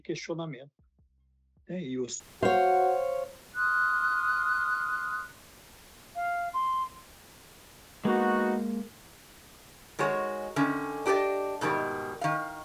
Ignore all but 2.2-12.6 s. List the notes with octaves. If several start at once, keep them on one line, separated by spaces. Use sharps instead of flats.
F#4 C5 C#5 F5
C6 D#6 F6 F#6
F5
C6
G#3 A#3 B3 D#4 F#4
D#3 G#3 F#4 C#5
D3 D#3 C#4
D4 G4 A4 C5 D5 D#5
G#2 B2 D#3 G3
D#3 F5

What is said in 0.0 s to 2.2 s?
questionamento. É, e os